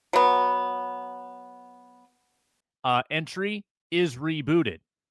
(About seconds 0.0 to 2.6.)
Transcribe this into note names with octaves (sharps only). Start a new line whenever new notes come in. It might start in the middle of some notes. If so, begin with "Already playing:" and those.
F#3 B3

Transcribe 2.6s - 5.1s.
uh, entry is rebooted.